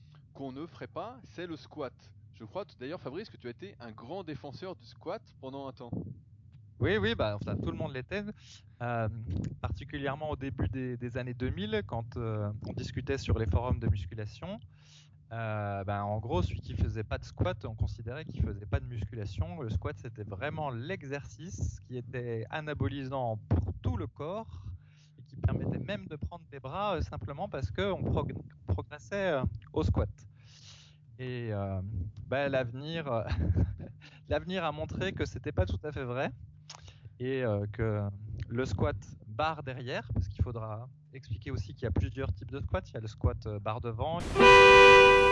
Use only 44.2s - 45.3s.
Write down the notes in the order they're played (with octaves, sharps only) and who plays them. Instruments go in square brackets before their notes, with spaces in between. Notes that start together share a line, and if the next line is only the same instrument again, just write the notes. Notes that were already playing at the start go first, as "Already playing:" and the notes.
[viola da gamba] G4 B4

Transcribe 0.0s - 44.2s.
qu'on ne ferait pas, c'est le squat. Je crois d'ailleurs, Fabrice, que tu as été un grand défenseur du squat pendant un temps. Oui, oui, bah, enfin, tout le monde l'était, euh, particulièrement au début des, années 2000, quand euh, on discutait sur les forums de musculation. Euh, ben, en gros, celui qui faisait pas de squat, on considérait qu'il faisait pas de musculation. Le squat, c'était vraiment l'exercice qui était anabolisant pour tout le corps et qui permettait même de prendre des bras simplement parce qu'on progressait euh, au squat. Et ben, l'avenir, l'avenir a montré que c'était pas tout à fait vrai et que le squat barre derrière, parce qu'il faudra expliquer aussi qu'il y a plusieurs types de squats. Il y a le squat euh, barre devant,